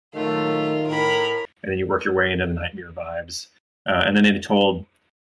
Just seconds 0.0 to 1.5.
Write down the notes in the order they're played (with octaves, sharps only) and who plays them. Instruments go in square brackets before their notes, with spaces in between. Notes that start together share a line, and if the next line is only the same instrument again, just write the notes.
[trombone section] A#2 F#3 A3 [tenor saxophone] D#3 [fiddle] F4
[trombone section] A2 [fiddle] A#4 B5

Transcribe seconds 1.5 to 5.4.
and then you work your way into the nightmare vibes uh, and then they told